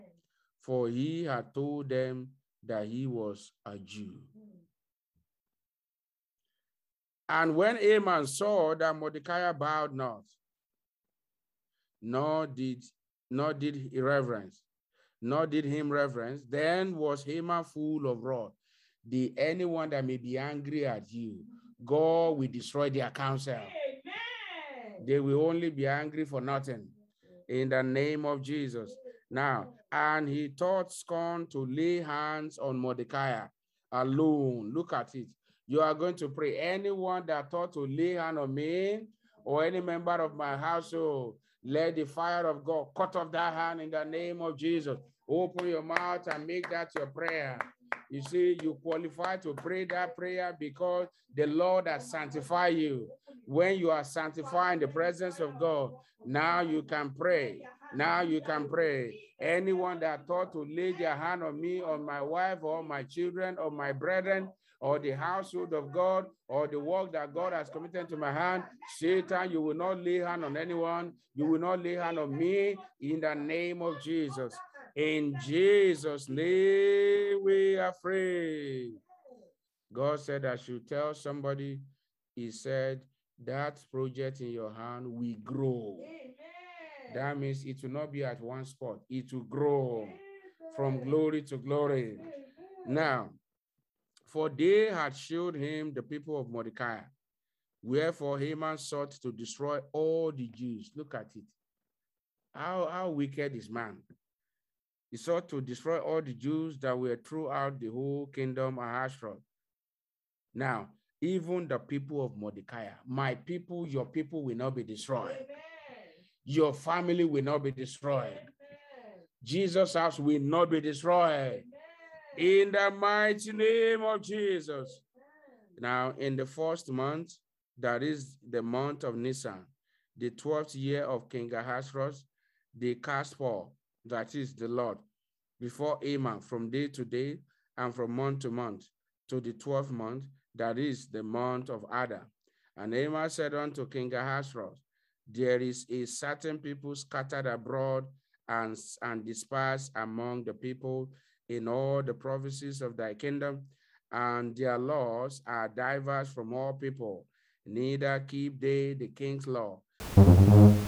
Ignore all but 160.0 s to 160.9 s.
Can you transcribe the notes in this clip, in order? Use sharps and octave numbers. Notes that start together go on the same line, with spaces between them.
G2
F2
G2
G#2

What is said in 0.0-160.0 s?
For he had told them that he was a Jew. Hmm. And when Haman saw that Mordecai bowed not, nor did nor did he reverence, nor did him reverence, then was Haman full of wrath. The anyone that may be angry at you, God will destroy their counsel. Amen. They will only be angry for nothing. In the name of Jesus. Now, and he thought scorn to lay hands on Mordecai alone. Look at it. You are going to pray. Anyone that thought to lay hand on me or any member of my household, let the fire of God cut off that hand in the name of Jesus. Open your mouth and make that your prayer. You see, you qualify to pray that prayer because the Lord has sanctified you. When you are sanctified in the presence of God, now you can pray. Now you can pray. Anyone that thought to lay their hand on me, on my wife, or my children, or my brethren, or the household of God, or the work that God has committed to my hand, Satan, you will not lay hand on anyone. You will not lay hand on me in the name of Jesus. In Jesus' name, we are free. God said, I should tell somebody, He said, that project in your hand will grow. Amen. That means it will not be at one spot, it will grow Amen. from glory to glory. Amen. Now, for they had showed him the people of Mordecai. Wherefore Haman sought to destroy all the Jews. Look at it. How, how wicked is man? He sought to destroy all the Jews that were throughout the whole kingdom of Ahasuerus. Now, even the people of Mordecai, my people, your people will not be destroyed. Amen. Your family will not be destroyed. Amen. Jesus' house will not be destroyed. Amen. In the mighty name of Jesus. Now, in the first month, that is the month of Nisan, the 12th year of King Ahasuerus, they cast for that is the Lord, before Haman from day to day and from month to month to the 12th month, that is the month of Adar. And Haman said unto King Ahasuerus, There is a certain people scattered abroad and, and dispersed among the people in all the provinces of thy kingdom, and their laws are diverse from all people, neither keep they the king's law.